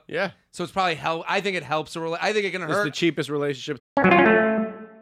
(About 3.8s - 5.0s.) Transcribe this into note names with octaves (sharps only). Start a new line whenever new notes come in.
C#4
F#3
F4
C#4
A3